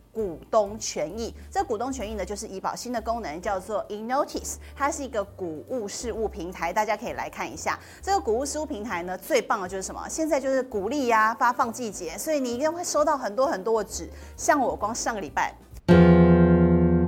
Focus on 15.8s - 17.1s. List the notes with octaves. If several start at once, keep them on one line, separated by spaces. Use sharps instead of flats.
E2 F3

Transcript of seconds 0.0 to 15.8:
股东权益，这股东权益呢，就是怡保新的功能，叫做 eNotice，它是一个股务事务平台，大家可以来看一下。这个股务事务平台呢，最棒的就是什么？现在就是股利呀、发放季节，所以你一定会收到很多很多的纸。像我光上个礼拜